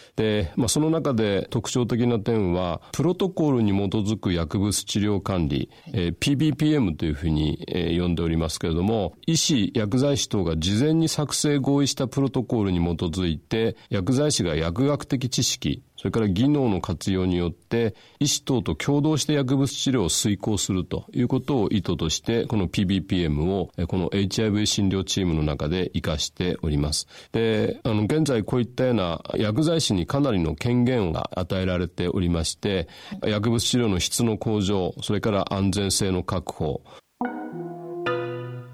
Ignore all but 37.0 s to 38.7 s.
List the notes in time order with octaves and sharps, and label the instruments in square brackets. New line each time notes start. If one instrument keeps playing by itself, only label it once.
[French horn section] G#3 C4 D#4 [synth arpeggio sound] B3 F#5
[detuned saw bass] E3 [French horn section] F4
[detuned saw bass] B2 [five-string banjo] B4 [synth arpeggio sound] D#6 F6 A6